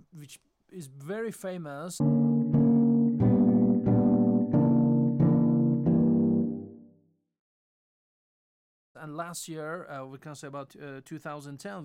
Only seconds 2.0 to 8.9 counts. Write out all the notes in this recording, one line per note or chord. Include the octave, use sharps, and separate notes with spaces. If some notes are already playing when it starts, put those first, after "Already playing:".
Already playing: D3 A#3 C#4
D3 A#3 C#4
A#2 G3 B3 D4
A#2 G3 B3 D4
C#3 E3 A#3 D4
C#3 E3 A#3 D4
G2 E3 A#3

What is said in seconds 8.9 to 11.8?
And last year, uh, we can say about uh, 2010,